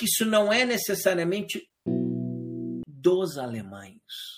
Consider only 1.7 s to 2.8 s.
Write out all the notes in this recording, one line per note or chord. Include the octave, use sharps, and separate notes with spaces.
B2 F#3 B3 E4